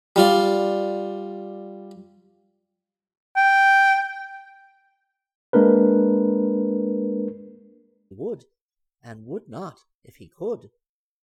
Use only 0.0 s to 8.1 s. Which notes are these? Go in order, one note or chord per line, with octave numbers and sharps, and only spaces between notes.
G3 F4 D5
G5
G#3 A#3 D4 A#4 B4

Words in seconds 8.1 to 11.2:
would, and would not if he could.